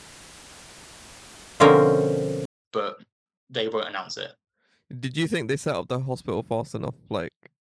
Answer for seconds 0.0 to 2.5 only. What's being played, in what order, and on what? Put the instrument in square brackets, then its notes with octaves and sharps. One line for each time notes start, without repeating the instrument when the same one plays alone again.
[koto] B2 D3 F3 C4 C#4 A#4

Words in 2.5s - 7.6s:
but they won't announce it. Did you think they set up the hospital fast enough? Like,